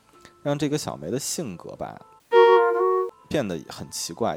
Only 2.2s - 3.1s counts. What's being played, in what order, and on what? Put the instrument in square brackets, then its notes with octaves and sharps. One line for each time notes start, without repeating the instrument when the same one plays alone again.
[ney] F#4 [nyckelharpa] A#4
[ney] F#4
F4
F4
F#4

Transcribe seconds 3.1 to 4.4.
变得很奇怪。